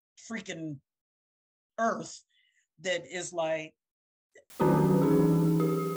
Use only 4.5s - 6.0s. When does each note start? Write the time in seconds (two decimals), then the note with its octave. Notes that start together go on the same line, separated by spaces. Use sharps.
4.60 D#3 F#3 C#4 D4 F#4 G4
5.02 E3 D#4 G#4
5.60 G4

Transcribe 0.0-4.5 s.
freaking earth that is like